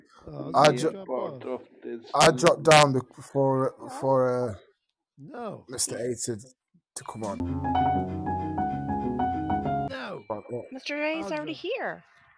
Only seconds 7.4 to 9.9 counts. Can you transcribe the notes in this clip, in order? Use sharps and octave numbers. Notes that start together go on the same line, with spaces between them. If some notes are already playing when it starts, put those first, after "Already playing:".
Already playing: F2
C#3
F2 G#5
F#5
C#3
F#5
F#2
D#3
F#2 G#5
D#3
C#2 F#5
C#3
C#2 G#5
B2
F2 F#5
D#3
C#2 F#5
C#3 F5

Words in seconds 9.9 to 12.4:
No. Mr. Ray's I'll already drop. here.